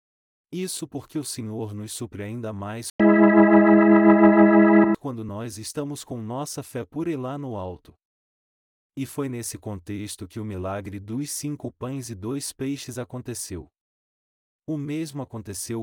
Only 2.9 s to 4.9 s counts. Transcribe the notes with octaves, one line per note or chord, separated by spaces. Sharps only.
G#3 E4